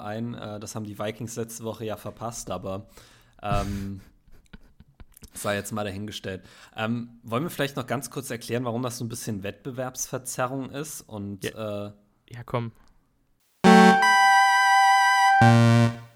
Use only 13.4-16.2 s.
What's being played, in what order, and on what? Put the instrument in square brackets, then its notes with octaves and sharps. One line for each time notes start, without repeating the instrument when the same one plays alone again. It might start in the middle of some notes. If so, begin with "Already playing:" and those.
[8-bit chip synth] F#3 A3 [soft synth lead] G5
[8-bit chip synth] B5
A#2